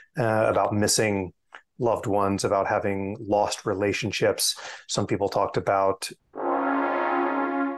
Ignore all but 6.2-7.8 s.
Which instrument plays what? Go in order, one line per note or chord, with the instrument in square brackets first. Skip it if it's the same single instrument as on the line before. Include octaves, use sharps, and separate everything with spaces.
[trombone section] G#1 [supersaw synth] C#4 F4